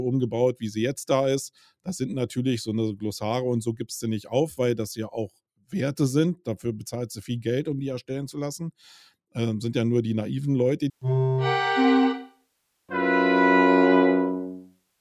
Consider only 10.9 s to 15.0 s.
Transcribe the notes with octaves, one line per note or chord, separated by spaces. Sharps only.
C3
G4 A#4 F#5
C4
F#2 E4 F4 B4